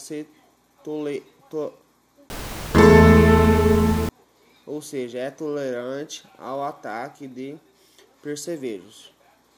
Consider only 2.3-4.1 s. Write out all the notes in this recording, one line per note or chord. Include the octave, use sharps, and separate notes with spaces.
E2 G#3 A3 A4